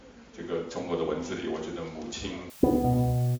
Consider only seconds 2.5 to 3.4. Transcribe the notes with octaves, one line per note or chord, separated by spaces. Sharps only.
C#2 B3
B2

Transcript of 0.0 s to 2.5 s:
这个中国的文字里，我觉得母亲